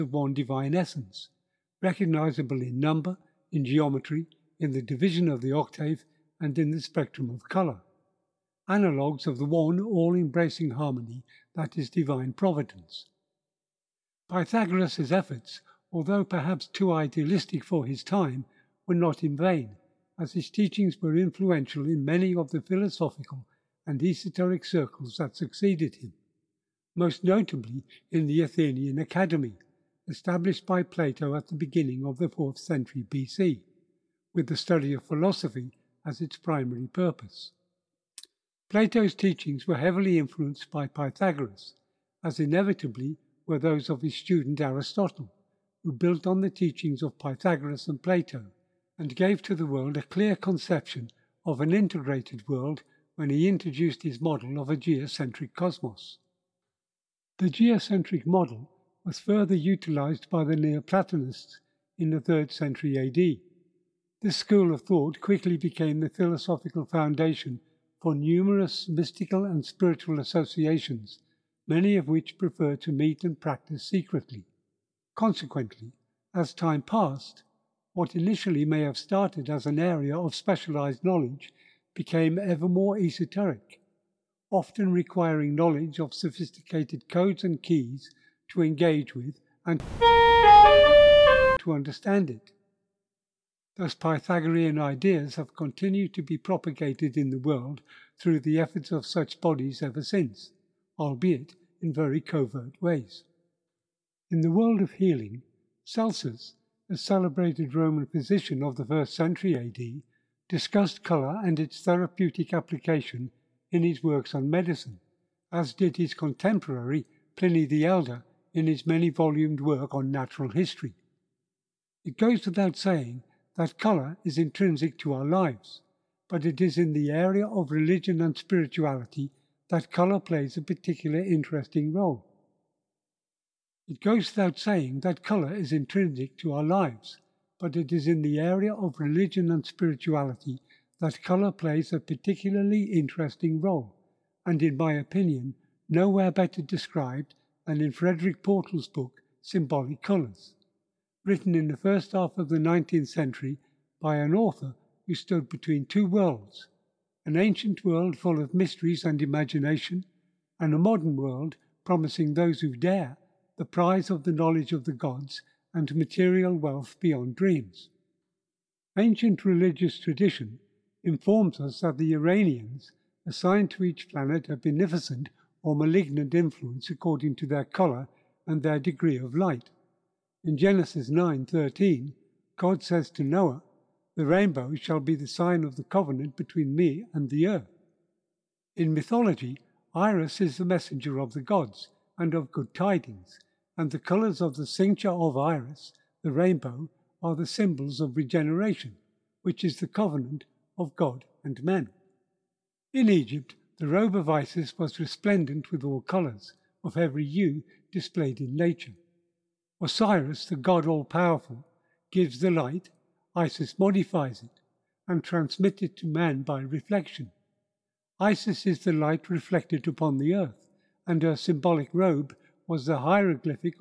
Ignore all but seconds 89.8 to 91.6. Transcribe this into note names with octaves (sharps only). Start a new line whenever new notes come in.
A#4
G#4
D5
D5
C5